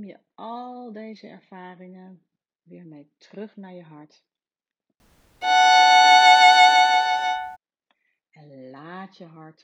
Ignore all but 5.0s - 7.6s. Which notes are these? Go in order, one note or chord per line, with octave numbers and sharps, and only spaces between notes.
F#5 A5